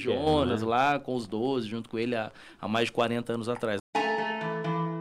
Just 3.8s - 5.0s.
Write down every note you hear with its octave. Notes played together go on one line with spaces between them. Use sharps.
A3 G#5 A#5
A3
E3
E3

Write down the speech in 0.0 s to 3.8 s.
Jonas, né? lá com os 12, junto com ele há, há mais de 40 anos atrás.